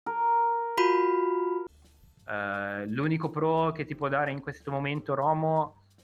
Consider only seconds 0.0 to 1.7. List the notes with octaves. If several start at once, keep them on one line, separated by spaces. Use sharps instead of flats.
A#4
F4 F#4 B5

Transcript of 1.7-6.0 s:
eh, l'unico pro che ti può dare in questo momento Romo